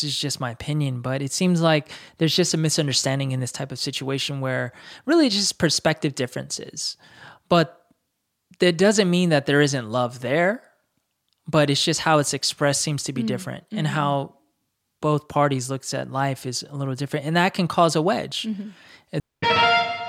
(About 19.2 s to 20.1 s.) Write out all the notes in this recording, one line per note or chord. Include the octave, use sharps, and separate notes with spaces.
A#4
E5
A#4
F5